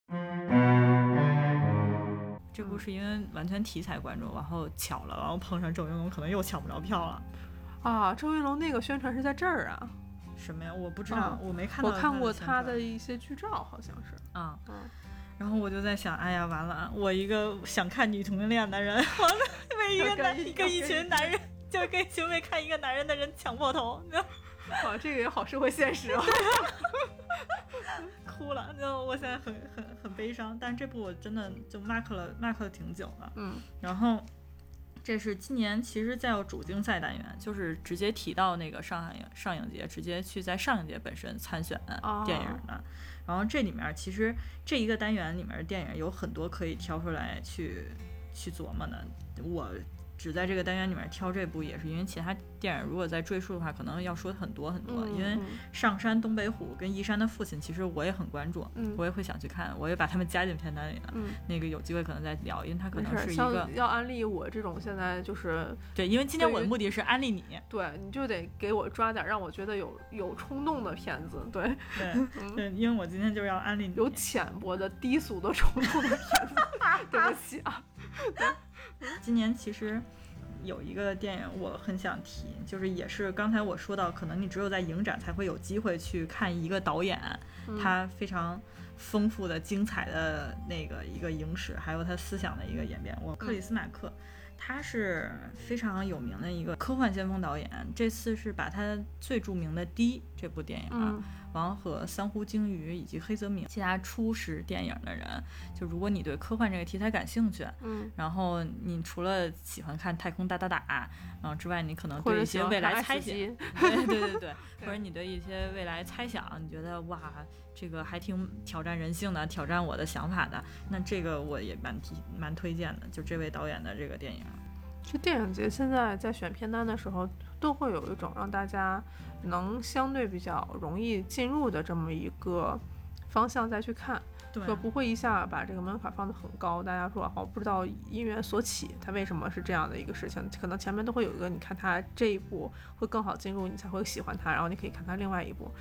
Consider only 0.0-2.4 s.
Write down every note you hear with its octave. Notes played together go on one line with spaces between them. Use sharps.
F3
B2
D3
G#2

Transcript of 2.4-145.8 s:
这部是因为完全题材关注，然后巧了，然后碰上郑云龙，可能又抢不着票了。啊，周云龙那个宣传是在这儿啊。什么呀？我不知道，嗯我没看到。我看过他他的一些剧照，好像是。啊、嗯，然后我就在想，哎呀，完了，我一个想看女同性恋的人，完了被一个男跟一个一群男人，就跟一群为看一个男人的人抢破头，哇，这个也好社会现实哦。哭了，就我现在很很很悲伤。但是这部我真的就 mark 了 mark 了挺久了。嗯然后这是今年其实再有主竞赛单元，就是直接提到那个上海上影节，直接去在上影节本身参选哦电影的。然后这里面其实这一个单元里面的电影有很多可以挑出来去去琢磨的。我只在这个单元里面挑这部，也是因为其他电影如果再赘述的话，可能要说很多很多。嗯因为嗯上山东北虎跟一山的父亲，其实我也很关注，嗯我也会想去看，我也把他们加进片单里了。嗯，那个有机会可能再聊，因为它可。能是一个要安利我这种现在就是，对，因为今天我的目的是安利你，对，你就得给我抓点让我觉得有有冲动的片子，对，对嗯对，因为我今天就是要安利你。有浅薄的低俗的冲动的片子。对不起啊。今年其实有一个电影我很想提，就是也是刚才我说到，可能你只有在影展才会有机会去看一个导演，他非常丰富的、精彩的那个一个影史，还有他思想的一个演变。我克里斯马克。他是非常有名的一个科幻先锋导演，这次是把他最著名的《低》这部电影啊。王和三湖鲸鱼以及黑泽明，其他初识电影的人，就如果你对科幻这个题材感兴趣，嗯，然后你除了喜欢看太空打打打，嗯之外，你可能对一些未来猜想，对对对对，或者你对一些未来猜想，你觉得哇，这个还挺挑战人性的，挑战我的想法的，那这个我也蛮提蛮推荐的，就这位导演的这个电影。这电影节现在在选片单的时候，都会有一种让大家能相对比较容易进入的这么一个方向再去看。就不会一下把这个门槛放得很高，大家说哦，不知道因缘所起，它为什么是这样的一个事情？可能前面都会有一个，你看它这一步会更好进入，你才会喜欢它，然后你可以看它另外一步。